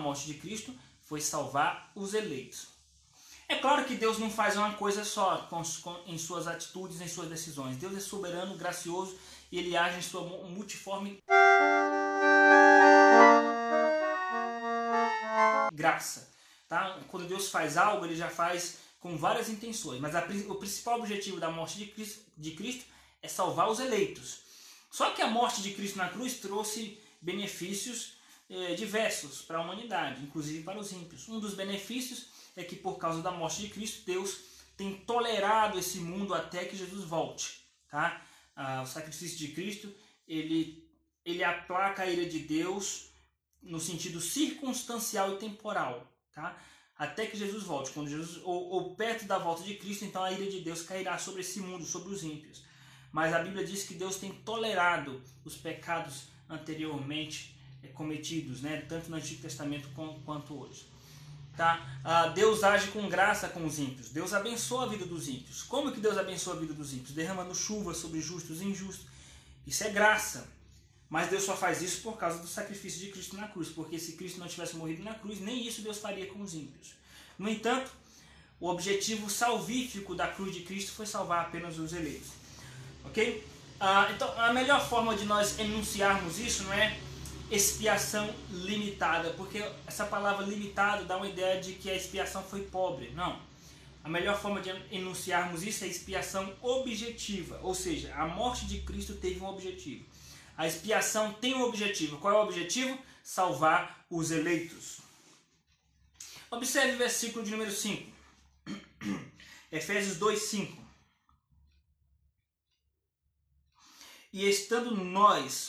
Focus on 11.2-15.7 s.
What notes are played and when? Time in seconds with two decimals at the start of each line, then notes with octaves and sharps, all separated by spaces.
11.30 G4 F5
11.60 D4
11.90 G4
12.20 D4 G5
12.50 G4 G#5
12.80 D4 A#5
13.11 A#3 A#5
13.19 B5
13.28 A#5
13.42 A#3
13.71 D#4
14.01 F#4
14.31 A#3
14.61 A#3
14.92 A4 A#5
15.22 A3
15.37 C6
15.53 C#4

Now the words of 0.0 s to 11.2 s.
morte de Cristo foi salvar os eleitos. É claro que Deus não faz uma coisa só com, com, em suas atitudes, em suas decisões. Deus é soberano, gracioso e ele age em sua multiforme